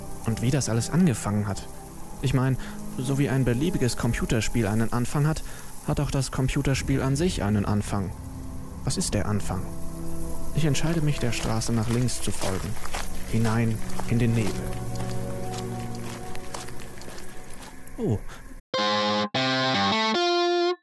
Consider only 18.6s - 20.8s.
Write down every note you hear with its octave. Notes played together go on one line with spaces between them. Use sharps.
G#3 C5
C3
G2
A3
F4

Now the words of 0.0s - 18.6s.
und wie das alles angefangen hat. Ich meine, so wie ein beliebiges Computerspiel einen Anfang hat, hat auch das Computerspiel an sich einen Anfang. Was ist der Anfang? Ich entscheide mich, der Straße nach links zu folgen, hinein in den Nebel. Oh,